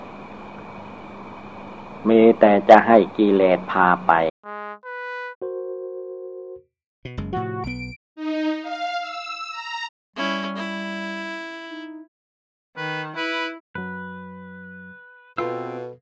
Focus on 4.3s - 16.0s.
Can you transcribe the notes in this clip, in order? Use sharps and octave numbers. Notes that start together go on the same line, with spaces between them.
G#3
B4
F#4 A#4 C5
B2
F#1 F#2 G#3
A2 C3 F3 F#4
B1 B3 D7
D#4
F5
E6
A#5
G3 C#4 E4
E4
D#4
D#3 B4
E4 B4
F#2 F#3 B4
B2 C4 F4 A4 B4 G5 E6